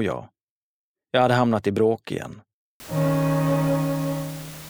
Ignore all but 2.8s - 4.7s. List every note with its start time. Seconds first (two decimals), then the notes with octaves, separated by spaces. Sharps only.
2.90 D#3 C#4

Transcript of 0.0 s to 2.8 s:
jag. Jag hade hamnat i bråk igen.